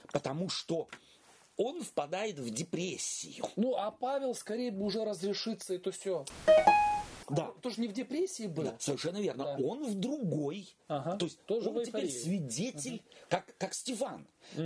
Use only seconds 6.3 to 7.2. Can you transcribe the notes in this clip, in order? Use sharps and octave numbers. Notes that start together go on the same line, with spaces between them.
D#5
F#5
G#5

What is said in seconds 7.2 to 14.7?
Да. Он тоже не в депрессии был. Да, совершенно верно. Да. Он в другой. Ага. То есть тоже он теперь свидетель, угу. как, как Стефан, угу.